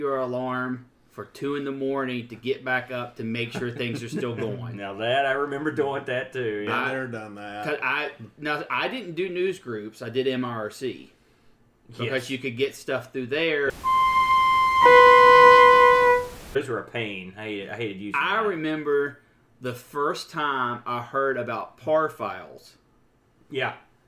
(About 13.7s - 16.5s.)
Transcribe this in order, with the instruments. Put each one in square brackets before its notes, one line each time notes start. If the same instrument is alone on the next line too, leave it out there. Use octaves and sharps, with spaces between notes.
[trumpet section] C6
[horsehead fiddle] B4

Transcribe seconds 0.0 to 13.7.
your alarm for two in the morning to get back up to make sure things are still going. Now that I remember doing that too. Been Yeah. I- there, done that. 'Cause I now I didn't do news groups. I did MRC because Yes. you could get stuff through there.